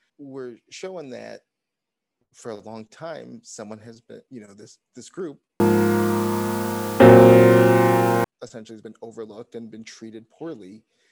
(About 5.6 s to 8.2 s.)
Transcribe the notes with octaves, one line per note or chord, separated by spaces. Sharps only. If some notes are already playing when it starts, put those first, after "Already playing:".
Already playing: G#2 F3 A#3
A#2 F#3 C4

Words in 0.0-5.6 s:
we're showing that for a long time someone has been you know this this group